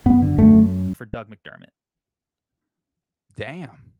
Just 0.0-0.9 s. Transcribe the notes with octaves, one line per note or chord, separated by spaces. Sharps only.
F#2 B3
D3
F#2 A3
F#2